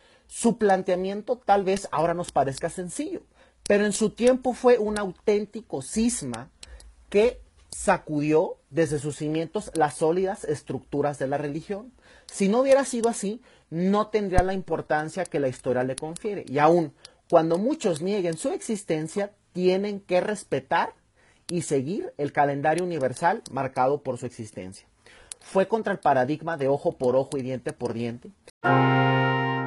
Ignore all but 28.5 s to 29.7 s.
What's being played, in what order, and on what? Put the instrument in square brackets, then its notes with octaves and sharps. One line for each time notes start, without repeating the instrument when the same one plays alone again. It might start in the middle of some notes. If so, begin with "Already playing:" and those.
[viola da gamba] C3 [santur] G#3 C4 F4 [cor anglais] A#4